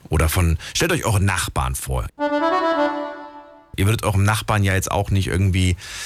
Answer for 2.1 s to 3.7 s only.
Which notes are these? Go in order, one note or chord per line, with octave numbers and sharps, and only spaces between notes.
D4
D4
E4
F#4
E4
D4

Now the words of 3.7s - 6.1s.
Ihr würdet eurem Nachbarn ja jetzt auch nicht irgendwie